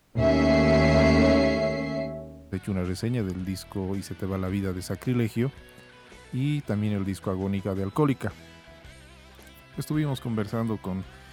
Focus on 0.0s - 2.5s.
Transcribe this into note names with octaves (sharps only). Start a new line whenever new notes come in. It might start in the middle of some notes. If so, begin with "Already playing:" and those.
D#2 A3 C#4 E5 C7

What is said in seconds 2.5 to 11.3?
hecho una reseña del disco Y se te va la vida de Sacrilegio y también el disco Agónica de Alcohólica. Estuvimos conversando con